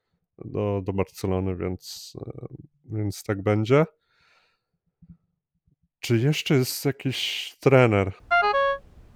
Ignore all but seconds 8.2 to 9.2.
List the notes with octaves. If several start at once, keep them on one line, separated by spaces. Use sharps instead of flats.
F5
G#4
C#5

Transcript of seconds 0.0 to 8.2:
do, do Barcelony, więc, więc tak będzie. Czy jeszcze jest jakiś trener?